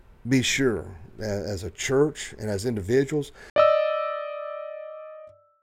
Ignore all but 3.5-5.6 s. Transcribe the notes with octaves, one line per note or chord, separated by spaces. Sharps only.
D5 D#5 E6